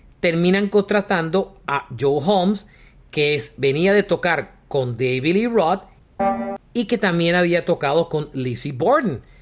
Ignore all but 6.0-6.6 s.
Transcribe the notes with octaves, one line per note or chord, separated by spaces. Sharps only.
G3 A#3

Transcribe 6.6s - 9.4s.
y que también había tocado con Lizzie Borden.